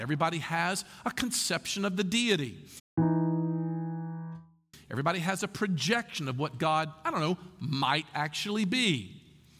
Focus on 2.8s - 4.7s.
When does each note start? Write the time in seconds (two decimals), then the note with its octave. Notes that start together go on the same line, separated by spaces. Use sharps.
2.97 E3 D#4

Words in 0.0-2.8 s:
Everybody has a conception of the deity,